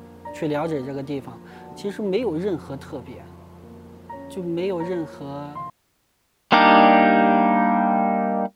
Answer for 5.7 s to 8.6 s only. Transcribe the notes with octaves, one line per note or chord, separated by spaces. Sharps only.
G3 A#3 D4 D#4 G4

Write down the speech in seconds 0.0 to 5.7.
去了解这个地方，其实没有任何特别，就没有任何